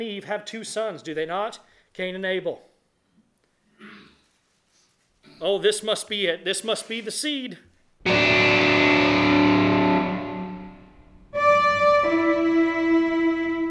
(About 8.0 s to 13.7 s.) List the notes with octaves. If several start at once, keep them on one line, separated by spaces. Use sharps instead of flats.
F#3 D4
D5
E4